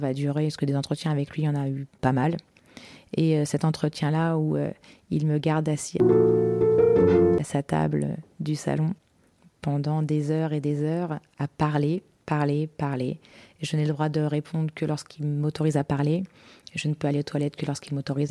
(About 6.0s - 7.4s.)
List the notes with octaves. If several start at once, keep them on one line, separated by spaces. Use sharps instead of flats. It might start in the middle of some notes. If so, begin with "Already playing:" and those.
Already playing: A#2 F3 D#4 F4 F#4
A4
A4
A#4
F#2 F3 A4
F4